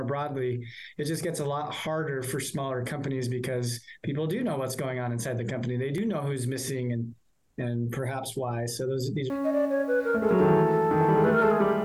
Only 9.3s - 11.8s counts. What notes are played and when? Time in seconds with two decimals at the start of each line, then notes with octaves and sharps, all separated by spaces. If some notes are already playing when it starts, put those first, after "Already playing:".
Already playing: C#4
9.44 D#5
9.53 D5
9.70 C#5
9.87 B4
10.04 A#4
10.14 A3
10.22 G#3 A4
10.29 F#3 A#4
10.36 D#3 A4
10.48 E3
10.91 D#3
11.00 E3
11.08 G3
11.17 G#3
11.24 A3 B4
11.33 A#4
11.42 G#3 A4
11.51 G#4
11.60 G3 G4